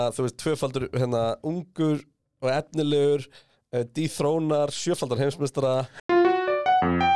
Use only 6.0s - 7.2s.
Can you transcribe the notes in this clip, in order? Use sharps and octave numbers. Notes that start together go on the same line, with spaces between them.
F4
F#4
D5
F#5
F2
G5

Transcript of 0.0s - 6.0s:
þú veist, tvöfaldur hérna, ungur og efnilegur uh, dethrónar, sjöfaldar heimsmyndstara